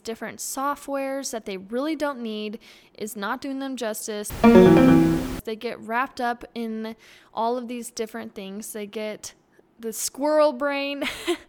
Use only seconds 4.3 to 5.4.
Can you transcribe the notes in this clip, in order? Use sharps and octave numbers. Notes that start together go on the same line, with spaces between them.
A#3
F#3
E3
C4
E3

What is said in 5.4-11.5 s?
They get wrapped up in all of these different things. They get the squirrel brain